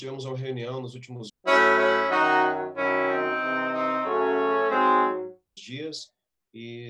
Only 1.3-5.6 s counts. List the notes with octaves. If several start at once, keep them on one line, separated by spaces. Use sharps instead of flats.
A2 F#3 C#4 E4
C#4 E4
F#2 D#3 F#3 D#4 F#4
F#2 D#3 F#3 C#4 E4
C4 D#4
C3 E3
C4 D#4
F#2 C#3 F#3 A3 C#4
G#2 F#3 G#3 C4